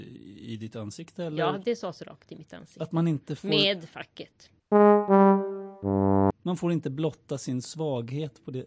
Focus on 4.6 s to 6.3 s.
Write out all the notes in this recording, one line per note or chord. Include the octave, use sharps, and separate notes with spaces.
G#3
G3
G2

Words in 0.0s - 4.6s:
i ditt ansikte? Eller? Ja, det sades rakt i mitt ansikte. Att man inte får, Med facket.